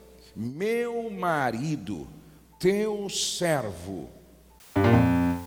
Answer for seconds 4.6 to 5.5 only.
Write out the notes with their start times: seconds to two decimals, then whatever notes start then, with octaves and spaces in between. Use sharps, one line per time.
4.76 G2
4.84 A#2
4.93 F2